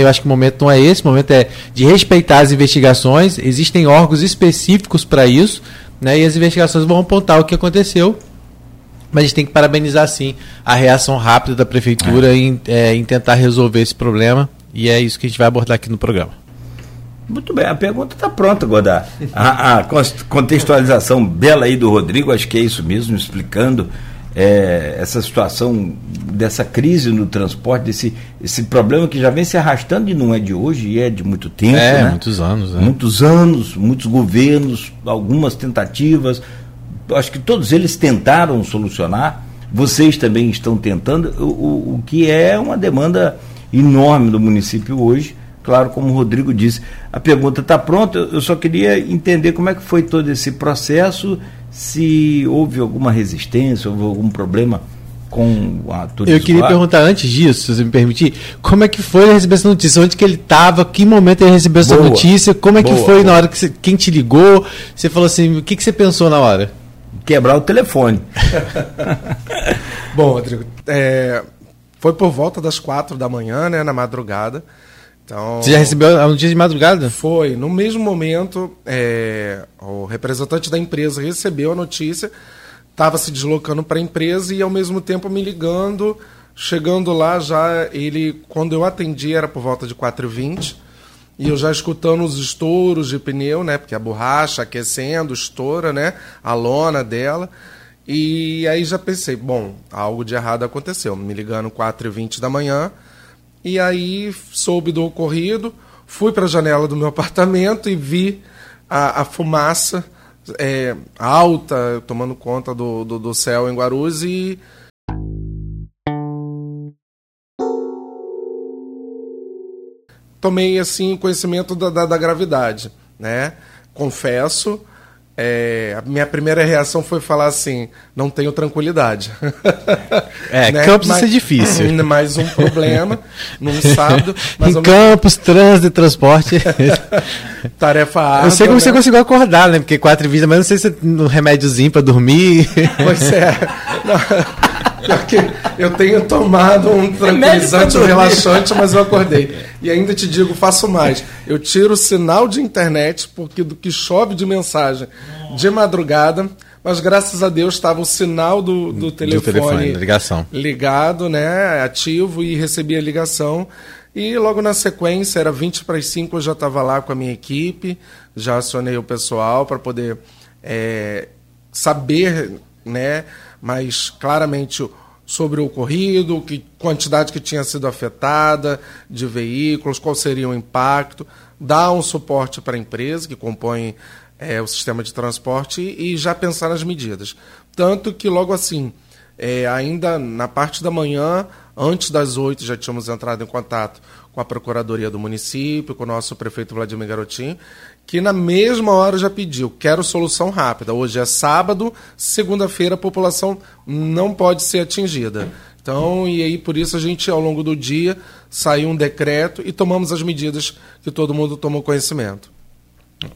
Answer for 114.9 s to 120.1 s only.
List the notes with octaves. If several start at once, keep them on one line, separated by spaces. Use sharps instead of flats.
G#1
D3
C4 F#4 G4 A4 A#4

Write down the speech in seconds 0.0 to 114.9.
Eu acho que o momento não é esse, o momento é de respeitar as investigações. Existem órgãos específicos para isso, né? E as investigações vão apontar o que aconteceu mas a gente tem que parabenizar, sim, a reação rápida da prefeitura é. Em, é, em tentar resolver esse problema. E é isso que a gente vai abordar aqui no programa. Muito bem, a pergunta está pronta, Godard. A, a, contextualização bela aí do Rodrigo, acho que é isso mesmo, explicando é, essa situação dessa crise no transporte, desse esse problema que já vem se arrastando e não é de hoje, e é de muito tempo. É, né? muitos anos. Né? Muitos anos, muitos governos, algumas tentativas, acho que todos eles tentaram solucionar, vocês também estão tentando, o, o, o que é uma demanda enorme do município hoje. Claro, como o Rodrigo disse, a pergunta está pronta, eu só queria entender como é que foi todo esse processo, se houve alguma resistência, houve algum problema com a turismo. Eu queria perguntar antes disso, se você me permitir, como é que foi receber essa notícia? Onde que ele estava? Que momento ele recebeu essa boa, notícia? Como é que boa, foi boa. na hora que você, quem te ligou? Você falou assim, o que, que você pensou na hora? quebrar o telefone. Bom, Rodrigo, é, Foi por volta das quatro da manhã, né, na madrugada. Então, Você já recebeu no dia de madrugada? Foi. No mesmo momento, é, o representante da empresa recebeu a notícia, estava se deslocando para a empresa e ao mesmo tempo me ligando. Chegando lá, já ele, quando eu atendi, era por volta de 4h20. E eu já escutando os estouros de pneu, né? Porque a borracha aquecendo, estoura, né? A lona dela. E aí já pensei, bom, algo de errado aconteceu. Me ligando 4h20 da manhã. E aí soube do ocorrido, fui para a janela do meu apartamento e vi a, a fumaça é, alta tomando conta do, do, do, céu em Guarulhos e